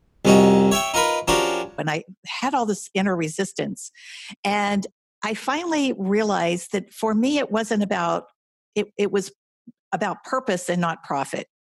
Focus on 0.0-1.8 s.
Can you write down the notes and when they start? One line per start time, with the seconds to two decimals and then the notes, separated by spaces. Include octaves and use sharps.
0.25 C2 F2 C#4 D#4 F#4
0.71 C#5 E5 G5
0.94 D#4 F4 A#4 B4
1.28 F3 C#4 D4 F#4 G4 A#4